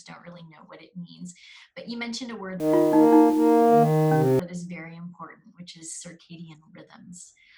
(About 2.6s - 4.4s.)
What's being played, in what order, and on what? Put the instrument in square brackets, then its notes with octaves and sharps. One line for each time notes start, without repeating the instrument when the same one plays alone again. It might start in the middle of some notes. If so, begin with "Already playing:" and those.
Already playing: [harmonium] D#3
[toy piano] F4
[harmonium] A#3 [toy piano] D#4
[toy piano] D#4
[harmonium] A#3
D#3
[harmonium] C3 [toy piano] C#4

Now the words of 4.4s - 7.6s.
that is very important, which is circadian rhythms.